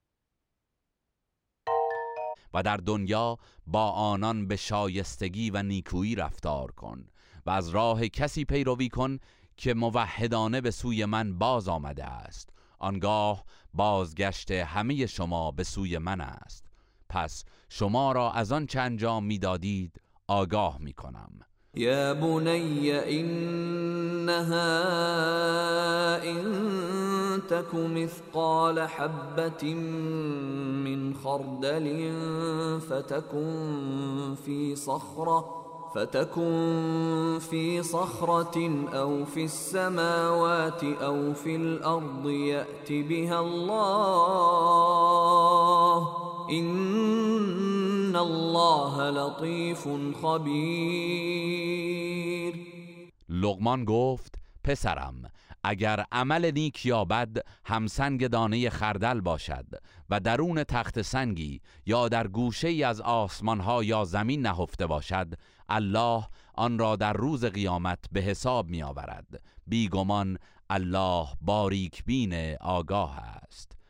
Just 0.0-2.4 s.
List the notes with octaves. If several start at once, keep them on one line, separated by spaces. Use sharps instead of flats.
A#4 E5 F#5 G5 A#5 C6
A#5 A6
D#5 F#5 A#5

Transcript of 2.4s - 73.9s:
و در دنیا با آنان به شایستگی و نیکویی رفتار کن و از راه کسی پیروی کن که موحدانه به سوی من باز آمده است. آنگاه بازگشت همه شما به سوی من است. پس شما را از آن چه انجام می‌دادید آگاه می کنم يا بني إنها إن تك مثقال حبة من خردل فتكن في صخرة فتكن في صخرة أو في السماوات أو في الأرض يأت بها الله. إن الله لطيف خبير. لغمان گفت پسرم اگر عمل نیک یا بد همسنگ دانه خردل باشد و درون تخت سنگی یا در گوشه ای از آسمان ها یا زمین نهفته باشد الله آن را در روز قیامت به حساب می آورد بیگمان الله باریک بین آگاه است.